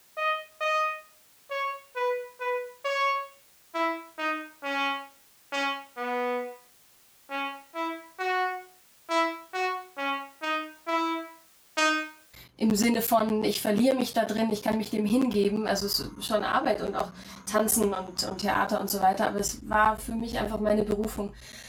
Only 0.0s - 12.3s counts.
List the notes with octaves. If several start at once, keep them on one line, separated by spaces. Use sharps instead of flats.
D#5
D#5
C#5
B4
B4
C#5
E4
D#4
C#4
C#4
B3
C#4
E4
F#4
E4
F#4
C#4
D#4
E4
D#4